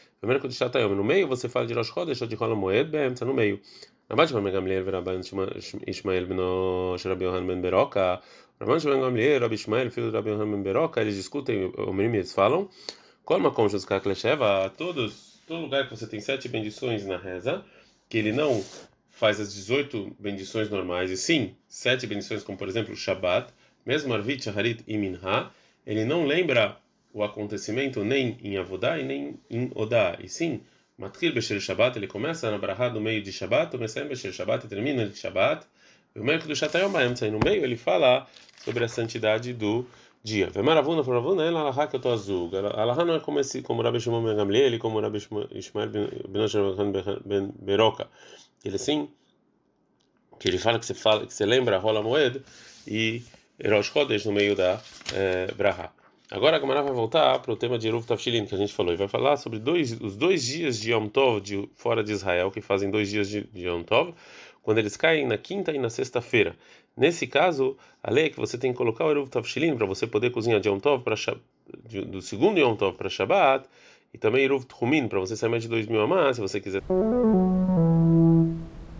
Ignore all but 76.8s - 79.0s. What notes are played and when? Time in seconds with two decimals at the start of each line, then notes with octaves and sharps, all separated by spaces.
76.90 F#3
77.01 A3
77.12 B3
77.23 A3
77.33 F#3
77.68 F#3
77.77 E3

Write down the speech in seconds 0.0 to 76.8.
Primeiro que o Shatayom, no meio você fala de Rosh Chodesh ou de Rola Moed, Beemtza, no meio. Rabat Shimon Gamliel, Rabban Ishmael, Beno Rabbi Yohan Ben Beroca, Rabban Shimon Gamliel, Rabbi Ishmael, filho do Rabbi Yohan Ben Beroca, eles discutem, o menino eles falam, qual uma concha dos Kaklesheva, todos, todo lugar que você tem sete bendições na reza, que ele não faz as 18 bendições normais, e sim, sete bendições, como por exemplo o Shabbat, mesmo Arvit, Shaharit e Minha, ele não lembra o acontecimento nem em Avodá e nem em Odá, e sim, Matkir Besher Shabbat, ele começa na Brahá do meio de Shabbat, o Messem Besher Shabbat e termina de Shabbat, e o Merk do Shatayom Baemtza, no meio ele fala sobre a santidade do dia. Vemaravuna, Faravuna, ela Alaha que eu tô azul. Alaha não é como esse, como Rabi Shimon Ben Gamliel, como Rabi Ishmael Ben Beroca ele sim, que ele fala que você fala que você lembra rola moed e Rosh Chodesh no meio da é, Braha. Agora a Gamara vai voltar para o tema de Eruv Tafshilin que a gente falou e vai falar sobre dois, os dois dias de Yom Tov de, fora de Israel que fazem dois dias de, de Yom Tov quando eles caem na quinta e na sexta-feira. Nesse caso, a lei é que você tem que colocar o Eruv Tafshilin para você poder cozinhar de Yom Tov para do segundo Yom Tov para Shabbat e também Eruv Tchumin para você sair mais de dois mil amas se você quiser